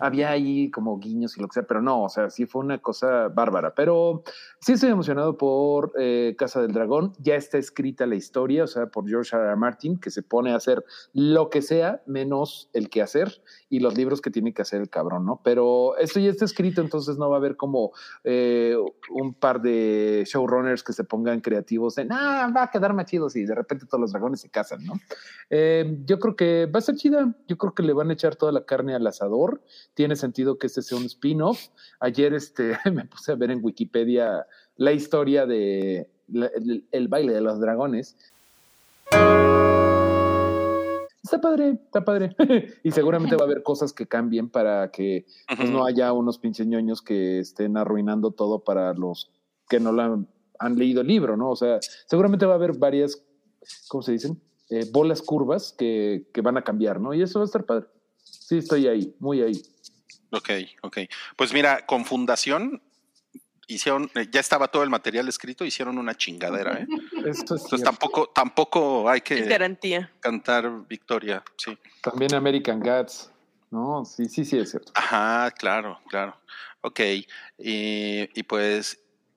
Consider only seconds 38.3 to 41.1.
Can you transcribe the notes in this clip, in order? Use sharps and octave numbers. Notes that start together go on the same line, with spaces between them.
F#2 G#3 E4 C#5 G#6 D7